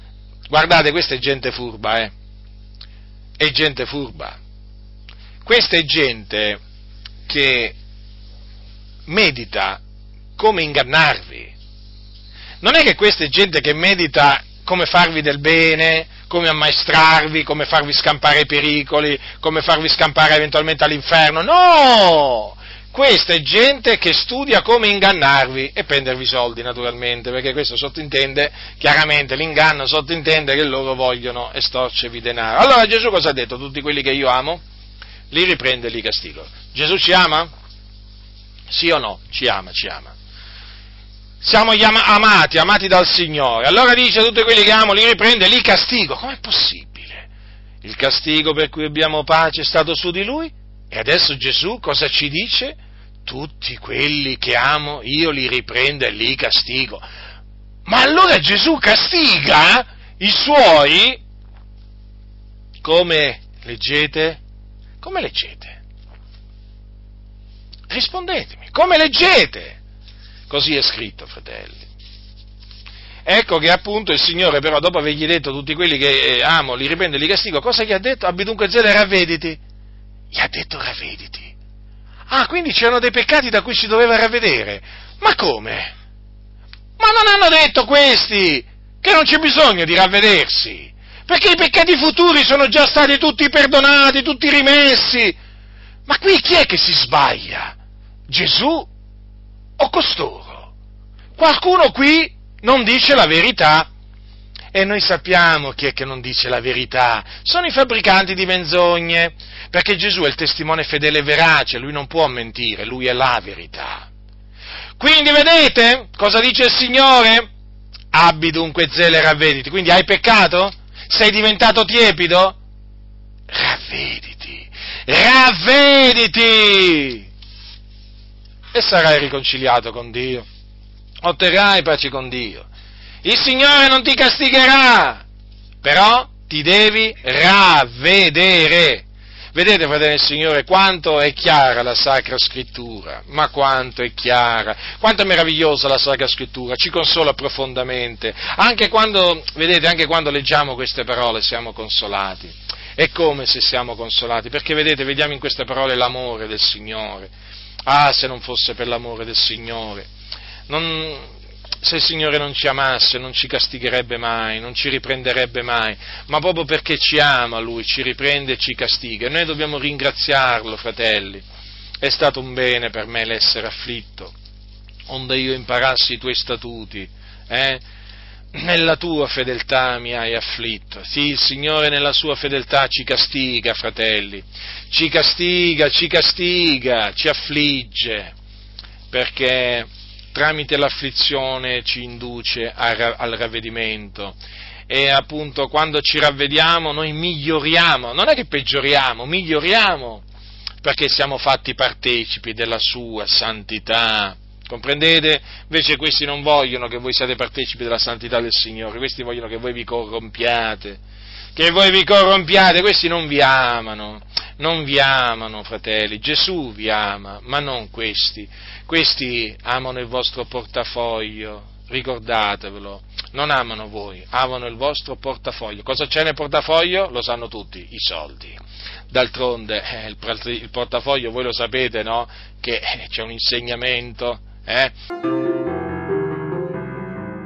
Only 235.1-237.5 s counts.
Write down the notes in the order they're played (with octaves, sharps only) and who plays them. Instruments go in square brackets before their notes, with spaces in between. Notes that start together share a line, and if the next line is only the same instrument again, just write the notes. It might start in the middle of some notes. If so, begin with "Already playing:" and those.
Already playing: [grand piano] F4
[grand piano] C3 [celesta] E4
[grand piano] C3 [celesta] F4
[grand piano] F1 [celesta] F#4
[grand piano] F1
[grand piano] D#3 [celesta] G4
[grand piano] D#3
[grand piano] F3 [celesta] F#4
[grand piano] C2
F#3
G#2